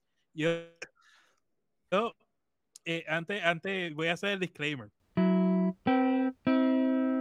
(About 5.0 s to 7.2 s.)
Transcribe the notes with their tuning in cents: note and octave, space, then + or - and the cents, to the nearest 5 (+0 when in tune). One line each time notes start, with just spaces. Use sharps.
F#3 +0 E4 +0
C4 +0 B4 -25 G5 -30
C4 +0 E4 -45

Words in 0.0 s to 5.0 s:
yo, yo eh, antes, antes voy a hacer el disclaimer.